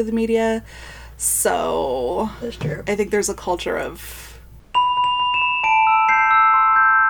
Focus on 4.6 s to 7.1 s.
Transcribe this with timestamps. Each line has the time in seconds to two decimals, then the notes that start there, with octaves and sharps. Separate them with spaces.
4.75 B5 F7
4.97 B5
5.04 F7
5.20 B5
5.34 E7
5.42 B5
5.64 A5 D7
5.87 E6
6.09 G6 C7
6.31 E6
6.54 C6
6.76 G6